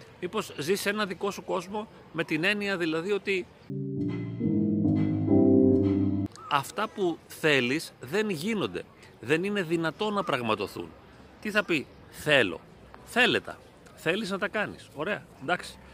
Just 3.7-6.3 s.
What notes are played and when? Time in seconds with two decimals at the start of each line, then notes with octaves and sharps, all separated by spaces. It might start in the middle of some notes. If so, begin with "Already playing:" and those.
Already playing: C#3 G3
3.96 A#1
4.40 G#2 E3 A#3
4.84 G#1
5.27 G2 G3 C4 E4
5.72 G2